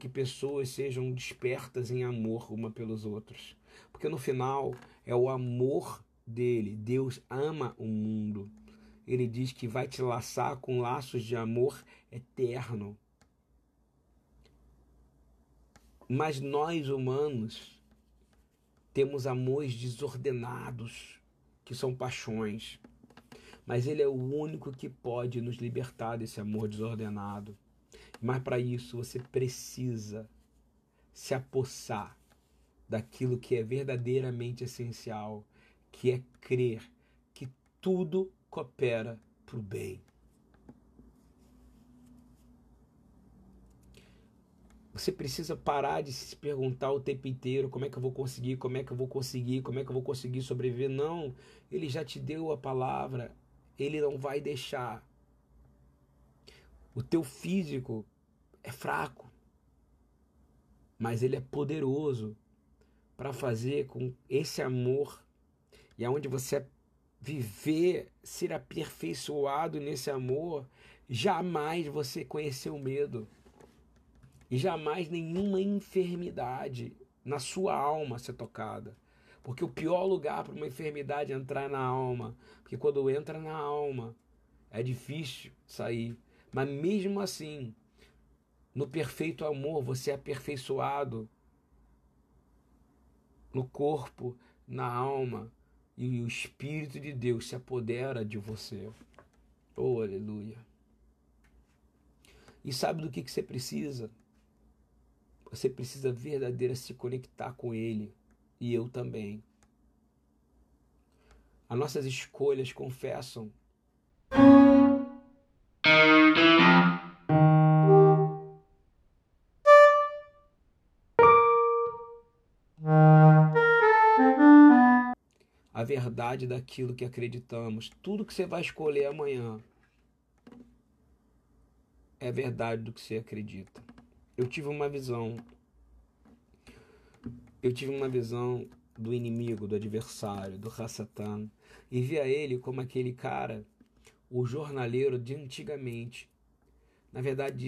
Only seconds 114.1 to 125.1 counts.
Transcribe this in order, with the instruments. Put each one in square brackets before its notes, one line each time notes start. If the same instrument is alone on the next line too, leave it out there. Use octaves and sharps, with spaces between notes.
[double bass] B3 C#4
[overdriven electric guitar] D#3
E3
F2
[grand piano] D#3
[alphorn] G4
[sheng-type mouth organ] D5
[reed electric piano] A#4 D6
[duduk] D#3
A#4
A4
C4
D4
B3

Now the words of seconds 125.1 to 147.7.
a verdade daquilo que acreditamos. Tudo que você vai escolher amanhã é verdade do que você acredita. Eu tive uma visão. Eu tive uma visão do inimigo, do adversário, do Hassatan, e via ele como aquele cara, o jornaleiro de antigamente, na verdade,